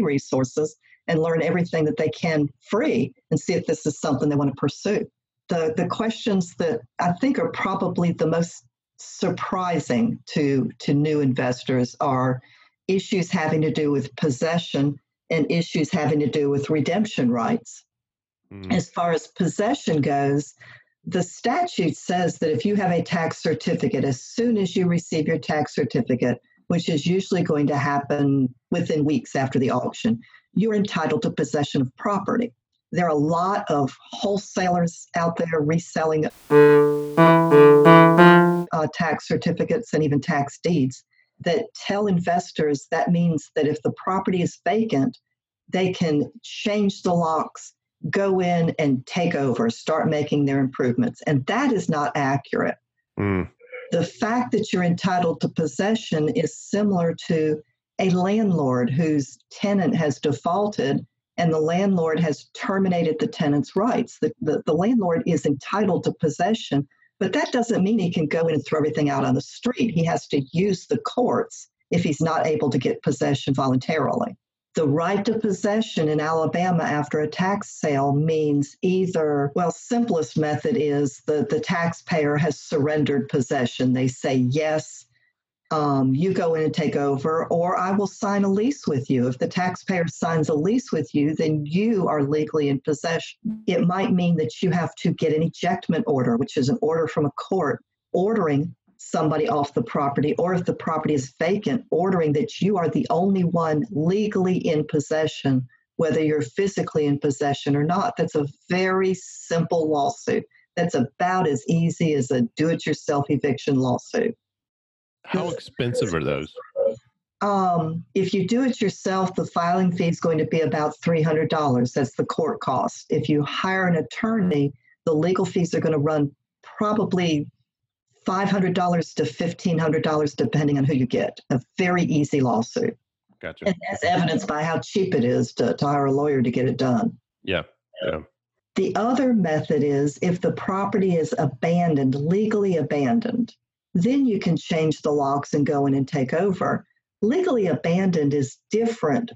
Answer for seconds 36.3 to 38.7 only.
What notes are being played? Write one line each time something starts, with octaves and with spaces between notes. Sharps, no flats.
D3
E3
D3
E3
F3